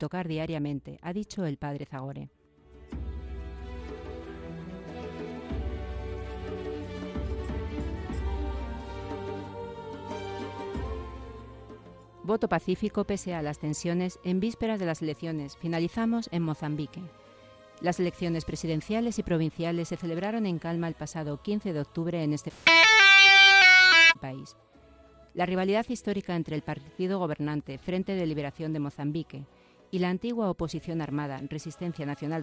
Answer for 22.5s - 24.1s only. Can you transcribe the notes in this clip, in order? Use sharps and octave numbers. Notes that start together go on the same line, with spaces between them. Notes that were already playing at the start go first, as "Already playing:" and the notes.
E4
A4
G4
F#4
E4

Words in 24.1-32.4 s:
país. La rivalidad histórica entre el partido gobernante Frente de Liberación de Mozambique y la antigua oposición armada Resistencia Nacional